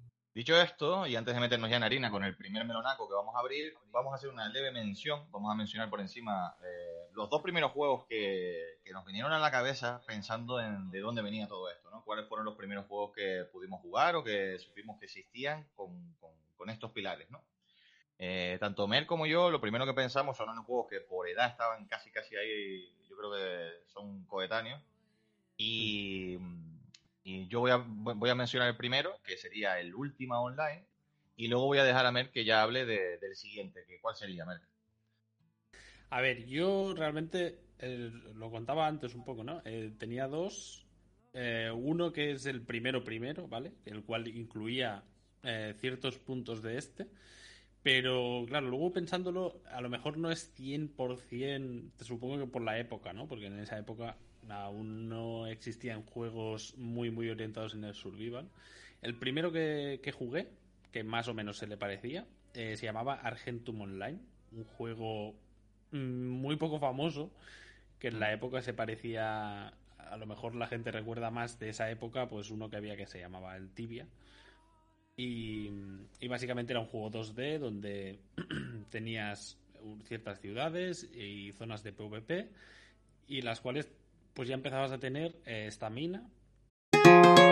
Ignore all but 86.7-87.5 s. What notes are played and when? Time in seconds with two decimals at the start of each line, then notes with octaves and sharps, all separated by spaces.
86.93 G#4
87.05 F3
87.23 C5
87.37 C#5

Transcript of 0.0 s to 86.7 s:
Dicho esto, y antes de meternos ya en harina con el primer melonaco que vamos a abrir, vamos a hacer una leve mención, vamos a mencionar por encima eh, los dos primeros juegos que, nos vinieron a la cabeza pensando en de dónde venía todo esto, ¿no? Cuáles fueron los primeros juegos que pudimos jugar o que supimos que existían con, estos pilares, ¿no? Eh, tanto Mer como yo, lo primero que pensamos son unos juegos que por edad estaban casi casi ahí, yo creo que son coetáneos. Y y yo voy a, voy a mencionar el primero, que sería el Última Online, y luego voy a dejar a Mer que ya hable del siguiente, que ¿cuál sería, Mer? A ver, yo realmente lo contaba antes un poco, ¿no? Eh, tenía dos. Eh, uno que es el primero primero, ¿vale? El cual incluía eh, ciertos puntos de este. Pero claro, luego pensándolo, a lo mejor no es 100%, te supongo que por la época, ¿no? Porque en esa época aún no existían juegos muy, muy orientados en el survival. El primero que, jugué, que más o menos se le parecía, eh, se llamaba Argentum Online, un juego mm, muy poco famoso, que en la época se parecía, a lo mejor la gente recuerda más de esa época, pues uno que había que se llamaba el Tibia. Y, y básicamente era un juego 2D donde tenías ciertas ciudades y zonas de PvP y las cuales pues ya empezabas a tener eh, estamina,